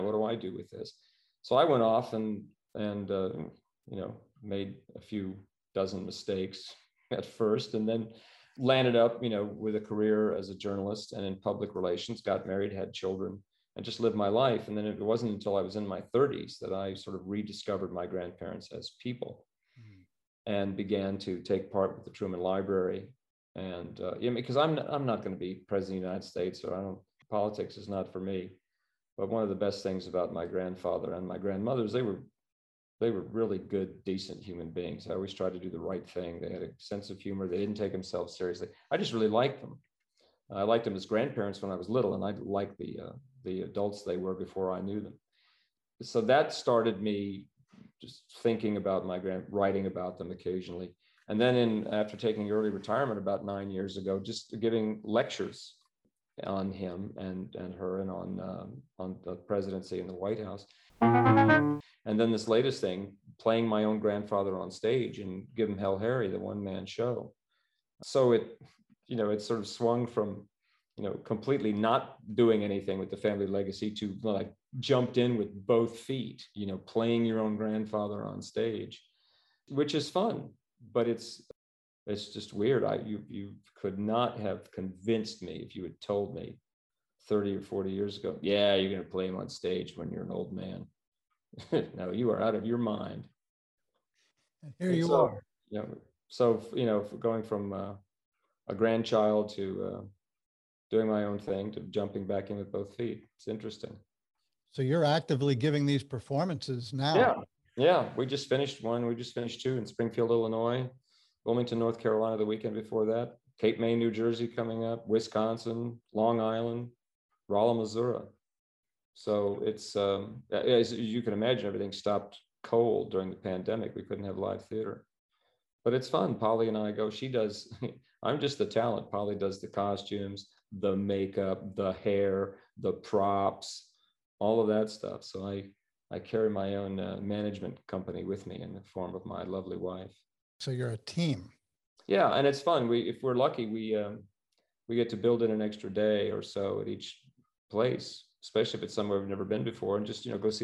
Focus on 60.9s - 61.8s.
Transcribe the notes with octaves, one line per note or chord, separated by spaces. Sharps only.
A#2 A#3
B3
A2 C4
C#4
D3 D#4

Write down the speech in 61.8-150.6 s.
And then this latest thing, playing my own grandfather on stage and give him Hell Harry, the one man show. So it, you know, it sort of swung from, you know, completely not doing anything with the family legacy to like jumped in with both feet, you know, playing your own grandfather on stage, which is fun, but it's it's just weird. I you you could not have convinced me if you had told me 30 or 40 years ago, yeah, you're going to play him on stage when you're an old man. no, you are out of your mind. And here and you so, are. Yeah. You know, so you know, going from uh, a grandchild to uh, doing my own thing to jumping back in with both feet, it's interesting. So you're actively giving these performances now. Yeah. Yeah. We just finished one. We just finished two in Springfield, Illinois, Wilmington, North Carolina the weekend before that, Cape May, New Jersey coming up, Wisconsin, Long Island, Rolla, Missouri. So it's, um, as you can imagine, everything stopped cold during the pandemic. We couldn't have live theater. But it's fun. Polly and I go, she does, I'm just the talent. Polly does the costumes, the makeup, the hair, the props, all of that stuff. So I I carry my own uh, management company with me in the form of my lovely wife. So you're a team. Yeah, and it's fun. We if we're lucky, we um, we get to build in an extra day or so at each place, especially if it's somewhere we've never been before, and just you know go see